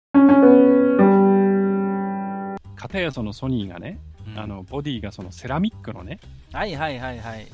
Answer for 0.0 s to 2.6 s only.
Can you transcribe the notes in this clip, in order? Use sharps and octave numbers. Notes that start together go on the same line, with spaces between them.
C#4
C#4
B3
G3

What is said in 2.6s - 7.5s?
片やそのソニーがね、うん。あのボディがそのセラミックのね、はいはいはいはい。